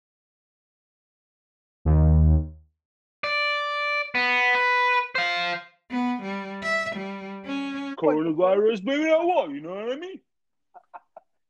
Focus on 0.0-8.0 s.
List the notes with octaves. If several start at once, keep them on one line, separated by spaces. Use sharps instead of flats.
D#2
D5
B3
B4
C5 F5
B3
G3
E5
G3
C#4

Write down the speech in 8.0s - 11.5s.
fight coronavirus. Maybe I won't. You know what I mean?